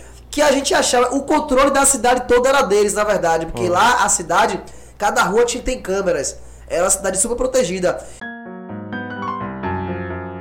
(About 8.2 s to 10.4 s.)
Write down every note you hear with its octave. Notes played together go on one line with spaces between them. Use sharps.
A#3 G#6
F#3
G#2
B3 G6
F#6
G3
C#6
C6
C2
F#2 A5
F3
F#2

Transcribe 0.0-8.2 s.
Que a gente achava. O controle da cidade toda era deles, na verdade. Porque uhum. lá a cidade Cada rua tinha, tem câmeras. Era uma cidade super protegida.